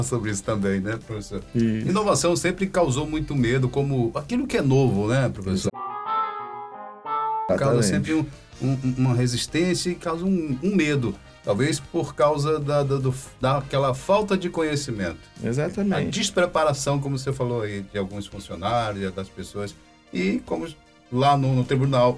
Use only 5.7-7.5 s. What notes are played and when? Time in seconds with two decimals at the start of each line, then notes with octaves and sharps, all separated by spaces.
5.73 B2 G4
5.90 G#4
6.05 G#3 C4 A4
6.23 G#4
6.39 B2
6.72 G#3 C4
7.05 D3 A4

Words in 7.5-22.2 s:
Exatamente. Causa sempre um, um, uma resistência e causa um, um medo. Talvez por causa da, da, do, daquela falta de conhecimento. Exatamente. A despreparação, como você falou aí, de alguns funcionários, das pessoas. E como lá no, no tribunal